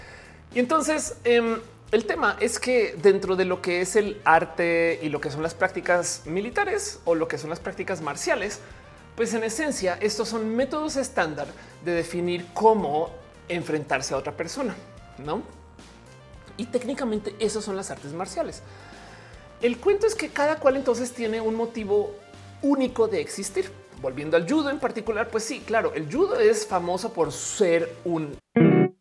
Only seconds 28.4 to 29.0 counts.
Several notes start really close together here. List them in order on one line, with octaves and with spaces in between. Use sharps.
A#3 E3 G3 C#3 F#4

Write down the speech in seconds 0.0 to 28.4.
Y entonces em, el tema es que dentro de lo que es el arte y lo que son las prácticas militares o lo que son las prácticas marciales, pues en esencia estos son métodos estándar de definir cómo enfrentarse a otra persona, no? Y técnicamente esos son las artes marciales. El cuento es que cada cual entonces tiene un motivo único de existir. volviendo al judo en particular, pues sí, claro, el judo es famoso por ser un